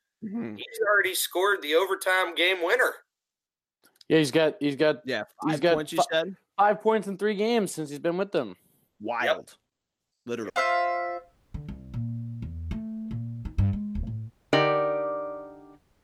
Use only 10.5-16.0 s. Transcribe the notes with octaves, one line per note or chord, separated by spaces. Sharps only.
F4 C5 E5 F5
D3
C2
A#2
E2
A3
A#2
D#4
G2
G#3
D1
A2
D3 D#4 G4 A#4 D5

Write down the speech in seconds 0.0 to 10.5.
Mhm. He's already scored the overtime game winner. Yeah, he's got he's got Yeah, He's five got points. You said five points in three games since he's been with them. wild, literally.